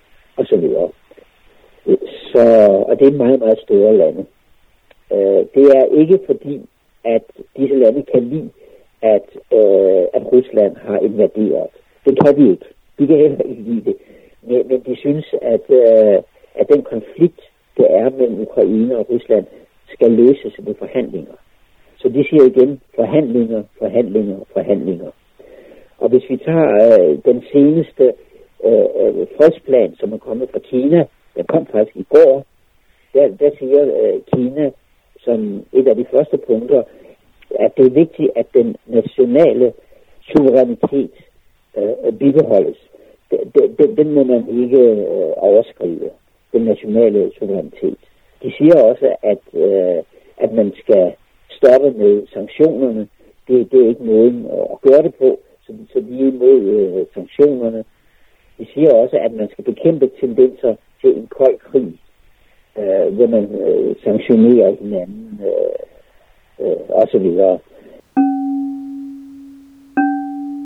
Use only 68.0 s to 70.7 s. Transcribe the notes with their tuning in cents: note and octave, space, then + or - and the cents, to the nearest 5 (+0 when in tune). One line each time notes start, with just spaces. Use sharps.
C#4 -10
C#4 +45